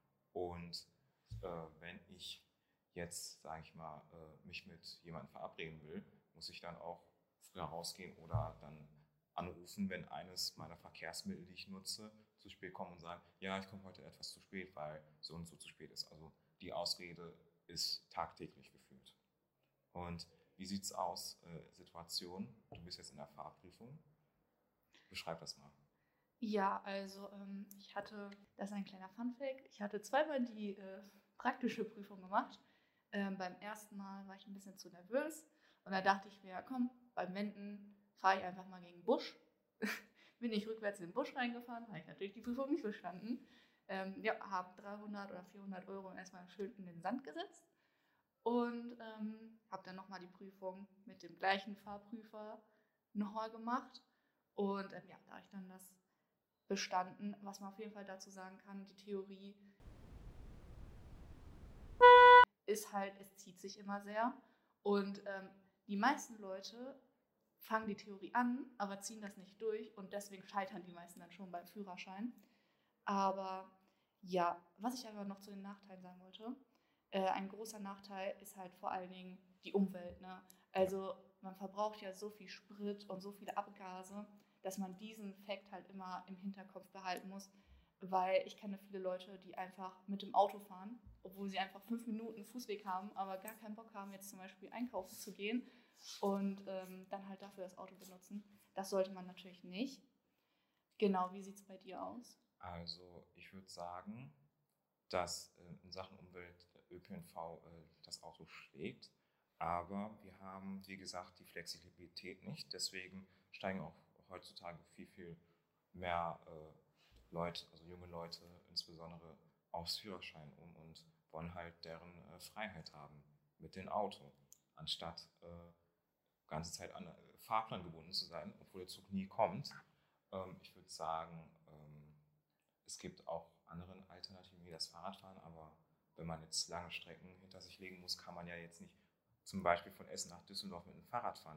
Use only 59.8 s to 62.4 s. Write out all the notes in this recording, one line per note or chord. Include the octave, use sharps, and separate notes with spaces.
B4